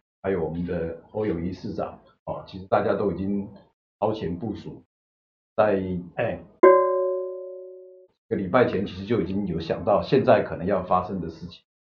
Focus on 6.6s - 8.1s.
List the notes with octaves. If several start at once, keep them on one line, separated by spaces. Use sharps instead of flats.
F#4 C#5 D5